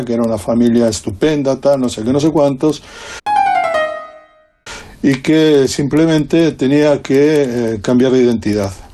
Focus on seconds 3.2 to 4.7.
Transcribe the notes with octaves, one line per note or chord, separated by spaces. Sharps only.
G#5
G5
F#5
F5
E5
D#5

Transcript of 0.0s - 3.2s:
que era una familia estupenda, tal, no sé qué, no sé cuántos,